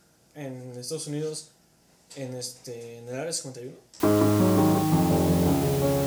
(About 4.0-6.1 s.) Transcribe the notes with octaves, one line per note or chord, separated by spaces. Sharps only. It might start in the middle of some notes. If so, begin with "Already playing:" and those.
G#2
G#2
F#3
D#3
D#3
F2
F1
F2
C#2
C#3
C#4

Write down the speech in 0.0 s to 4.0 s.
en Estados Unidos en, este, en el área 51?